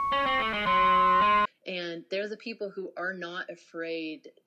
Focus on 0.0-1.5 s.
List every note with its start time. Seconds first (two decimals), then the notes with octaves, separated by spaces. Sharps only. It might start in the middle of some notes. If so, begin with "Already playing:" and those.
Already playing: C#6
0.12 C#4
0.26 C4
0.40 A3
0.54 G#3
0.66 F#3 C6
1.21 G#3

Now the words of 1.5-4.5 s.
And they're the people who are not afraid